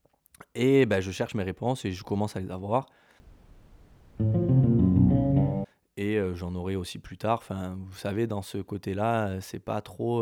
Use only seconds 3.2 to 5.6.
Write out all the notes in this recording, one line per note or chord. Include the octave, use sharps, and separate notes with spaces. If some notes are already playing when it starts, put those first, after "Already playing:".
A2
F3
C3
A#2
F#2
B1
C#3
G2